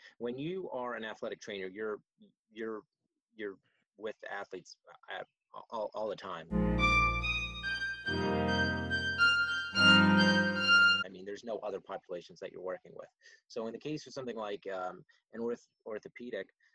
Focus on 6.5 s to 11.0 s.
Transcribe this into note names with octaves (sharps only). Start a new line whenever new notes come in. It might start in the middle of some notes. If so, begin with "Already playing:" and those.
Already playing: A#1 G#2 F3 G#3
D6
D#6
G6
F2 C3 G3 A#3 D#4 G6
G6
G6
F6
G6
G2 F3 C4 D#4 F6
G6
F6